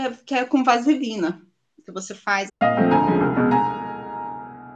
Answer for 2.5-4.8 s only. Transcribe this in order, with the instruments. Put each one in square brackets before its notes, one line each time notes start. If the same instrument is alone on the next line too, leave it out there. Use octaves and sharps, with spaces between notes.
[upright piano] A#2 D#5 F5
F3 A3 C4
D2 G#5 A#5
C#3 F3 G#3
C2
B2 G#3
G#5 A#5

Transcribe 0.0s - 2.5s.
é, que é com vaselina. Que você faz